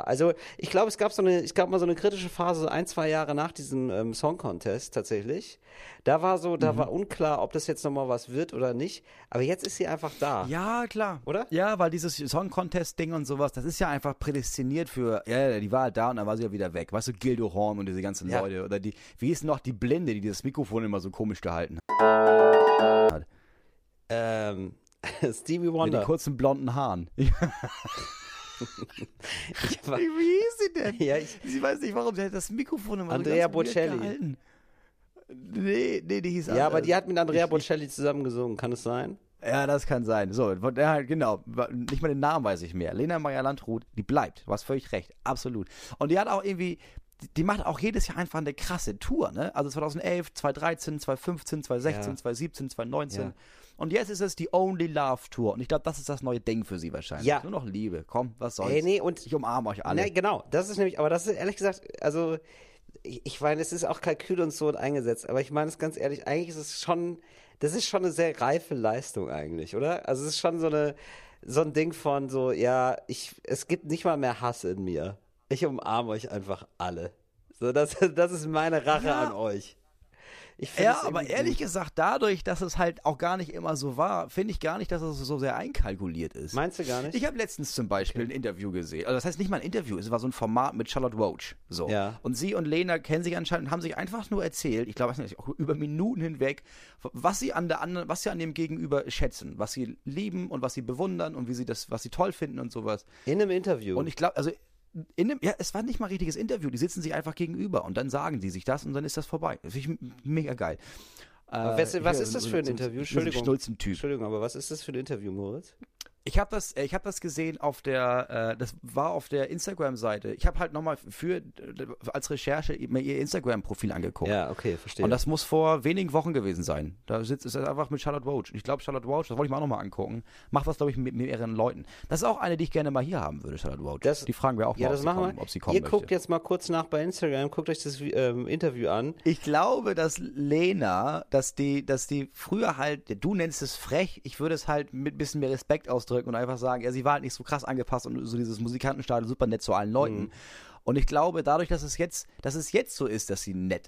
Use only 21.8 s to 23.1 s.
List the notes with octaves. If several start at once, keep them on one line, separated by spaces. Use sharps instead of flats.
B5
A2 G#5 A#5
F#5 G#5
G3
A#5
B5
G#5 A#5
A2 G#5 A#5